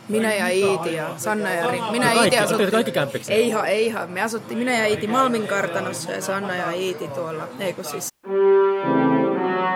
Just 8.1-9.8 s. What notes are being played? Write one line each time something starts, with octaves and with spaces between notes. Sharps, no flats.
G3
C#3 E3 A3 C4
F#3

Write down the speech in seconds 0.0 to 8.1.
Minä ja Iiti ja Sanna ja Ri. Minä ja Iiti asuttiin... kaikki kämppiksinä? Ei ihan, ei ihan. Me asuttiin minä ja Iiti Malmin kartanossa ja Sanna ja Iiti tuolla, ei kun siis